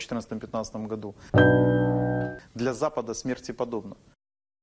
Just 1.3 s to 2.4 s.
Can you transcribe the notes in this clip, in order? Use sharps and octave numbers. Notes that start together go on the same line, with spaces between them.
B1 D4 B4 G6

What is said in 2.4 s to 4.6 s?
для Запада смерти подобно.